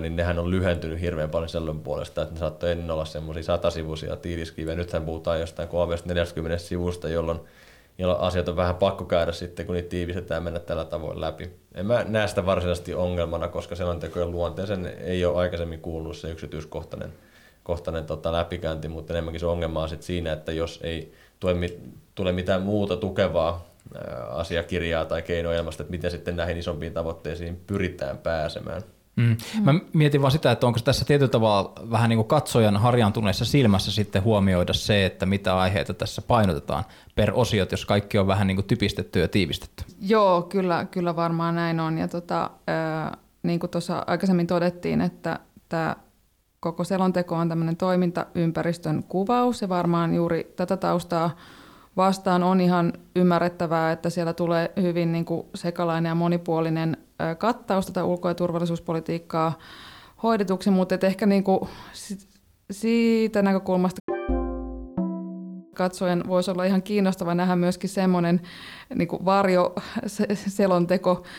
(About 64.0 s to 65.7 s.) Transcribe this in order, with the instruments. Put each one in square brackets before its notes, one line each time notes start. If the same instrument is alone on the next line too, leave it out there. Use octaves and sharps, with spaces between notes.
[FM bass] F4 [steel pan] G4 D5 G5
[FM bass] A1 [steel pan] C4 F4
[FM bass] F#3 [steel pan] E4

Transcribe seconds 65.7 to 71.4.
katsoen voisi olla ihan kiinnostava nähdä myöskin semmoinen niin varjoselonteko,